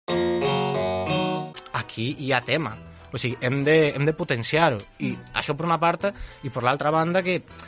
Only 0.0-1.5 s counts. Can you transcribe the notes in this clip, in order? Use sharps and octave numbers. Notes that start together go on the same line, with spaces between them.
F2 A#3
C#3 F#3
F#2
D#3 F#3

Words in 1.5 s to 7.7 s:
aquí hi ha tema. O sigui, hem de, hem de potenciar-ho. I això per una part, i per l'altra banda que